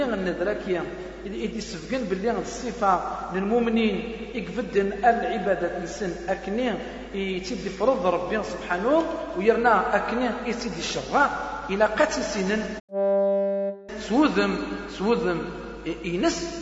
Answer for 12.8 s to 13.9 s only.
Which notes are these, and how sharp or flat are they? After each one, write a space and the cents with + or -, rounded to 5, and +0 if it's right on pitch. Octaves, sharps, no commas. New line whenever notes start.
G3 +15